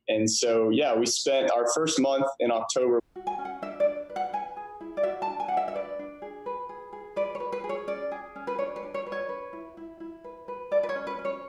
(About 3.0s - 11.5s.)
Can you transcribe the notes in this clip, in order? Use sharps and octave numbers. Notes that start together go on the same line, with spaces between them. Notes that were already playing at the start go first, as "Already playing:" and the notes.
F#4
G#5
C#4
F#5
D4 E5
D5
D4
B4
F#5
B4 G#5
G#4
E4
D5
F#4 E5
A5
D4
G#5
D4 F#5
E5
E5
B4 D5
D4
G#4
B4
G#4
G#4
B4 D5
C#5
B4
B4
G#4
C#5
C#4 D5
G#4
C#4
B4
D4 C#5
B4
D4
C#5
B4
C#5
B4
E4
E4
E4
B4
B4
A4 D5
B4
C#5
C#4
B4
C#4
C#5